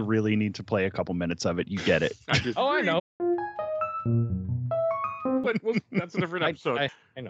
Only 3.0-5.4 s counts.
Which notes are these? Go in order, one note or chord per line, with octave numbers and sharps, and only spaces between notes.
F4
G#5
D#5
E6
A#2
F#2
B2
E5
C#6
D#6
C4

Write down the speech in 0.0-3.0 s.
really need to play a couple minutes of it. You get it. I disagree, Oh, I know.